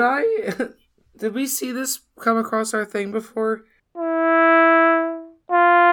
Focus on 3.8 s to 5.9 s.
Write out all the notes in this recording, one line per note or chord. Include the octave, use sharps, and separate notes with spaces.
E4
F4